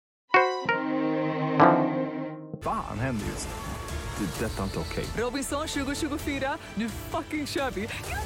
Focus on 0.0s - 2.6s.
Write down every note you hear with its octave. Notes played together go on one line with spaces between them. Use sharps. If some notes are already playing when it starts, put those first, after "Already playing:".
F#4 C5 B5
D#3 C4 A#4
D3 E3 F3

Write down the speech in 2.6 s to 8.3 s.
Fan händer just nu. Det. är Detta är inte okej. Robinson 2024, nu fucking kör vi!